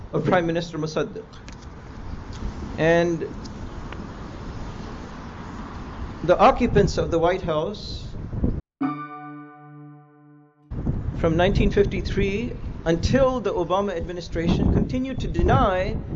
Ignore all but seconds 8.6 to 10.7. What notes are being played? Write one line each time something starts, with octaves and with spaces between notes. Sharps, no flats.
D3 F#5 D6